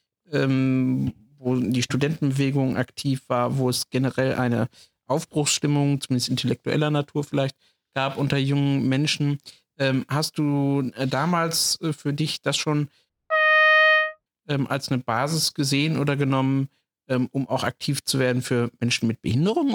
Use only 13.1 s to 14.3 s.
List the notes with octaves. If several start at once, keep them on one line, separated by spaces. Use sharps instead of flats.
D#5